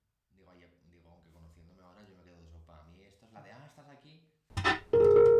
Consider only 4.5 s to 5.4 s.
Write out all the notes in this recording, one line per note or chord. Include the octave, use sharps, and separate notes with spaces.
A#4
G#4
A#4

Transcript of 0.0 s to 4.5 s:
Digo, ay, digo, aunque conociéndome ahora, yo me quedo de sopa. A mí esto es la de, ah, estás aquí.